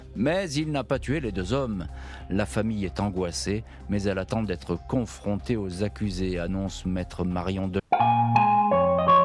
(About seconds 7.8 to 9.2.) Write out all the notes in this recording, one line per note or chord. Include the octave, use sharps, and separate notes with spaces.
F5
A#2 G#5
G#3 G#5
F2 C#5
D#5
F3 C#5